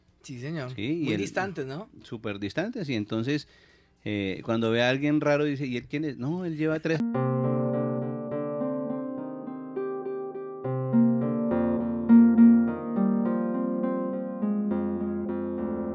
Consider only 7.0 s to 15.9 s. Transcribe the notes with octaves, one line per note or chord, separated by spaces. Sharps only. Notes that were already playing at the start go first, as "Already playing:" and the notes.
Already playing: A#3
C3
D3
D3
D3
D3
C4
C4
D#3
C4
G4
G4
G4
C3
A#3
D3
F2
F2
A#3
A#3
D#3
G3
F3
C4
C4
F3
G#3
F2
G#3
F2
D2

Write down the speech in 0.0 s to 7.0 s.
Sí, señor. Muy distantes, ¿no? Súper distantes. Y entonces, eh, cuando ve a alguien raro, dice, ¿y él quién es? No, él lleva tres